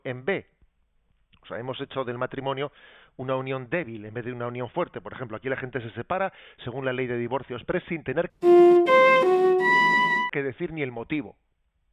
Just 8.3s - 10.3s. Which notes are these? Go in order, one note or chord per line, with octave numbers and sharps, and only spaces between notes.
F4
C5
F#4
B5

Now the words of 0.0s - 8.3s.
en B. O sea, hemos hecho del matrimonio una unión débil en vez de una unión fuerte. Por ejemplo, aquí la gente se separa según la ley de divorcio express sin tener